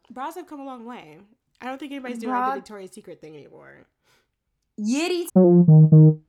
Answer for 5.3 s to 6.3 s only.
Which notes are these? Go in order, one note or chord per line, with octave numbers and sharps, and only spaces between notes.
F#3
F3
D#3
D#3